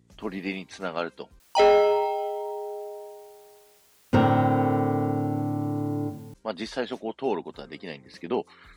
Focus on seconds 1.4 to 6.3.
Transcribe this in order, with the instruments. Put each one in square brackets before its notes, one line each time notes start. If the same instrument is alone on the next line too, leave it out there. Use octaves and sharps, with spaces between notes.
[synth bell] G#4 D#5 G5 A#5
[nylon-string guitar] A2 D3 C4 A#4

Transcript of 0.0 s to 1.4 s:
砦につながると。